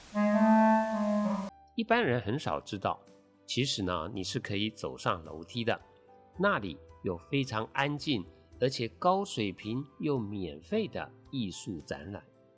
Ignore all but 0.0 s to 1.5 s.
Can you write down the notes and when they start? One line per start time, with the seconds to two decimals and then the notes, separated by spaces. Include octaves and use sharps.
0.14 G#3
0.33 A3
0.91 G#3
1.25 F#3
1.29 G3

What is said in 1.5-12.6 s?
一般人很少知道，其实呢，你是可以走上楼梯的。那里有非常安静，而且高水平又免费的艺术展览。